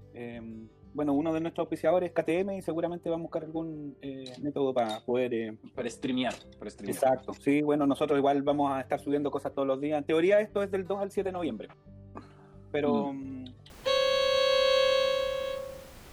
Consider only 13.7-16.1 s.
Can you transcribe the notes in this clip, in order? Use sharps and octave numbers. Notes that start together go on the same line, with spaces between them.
C5 C#5